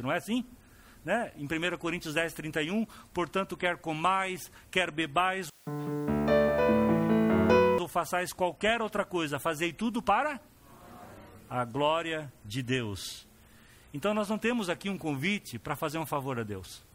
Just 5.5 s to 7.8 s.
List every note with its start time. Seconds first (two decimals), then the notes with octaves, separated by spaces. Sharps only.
5.67 D3
5.87 D3
6.08 D2
6.28 A3 D5
6.48 A3
6.58 B4
6.68 A2
6.89 E3
7.09 A3
7.30 F#2
7.50 F#3 B4